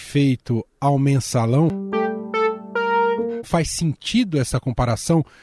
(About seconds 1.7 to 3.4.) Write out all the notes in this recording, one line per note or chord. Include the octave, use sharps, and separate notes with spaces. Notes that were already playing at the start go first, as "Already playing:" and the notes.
Already playing: G3
A3 G4
A4
A#4
A#3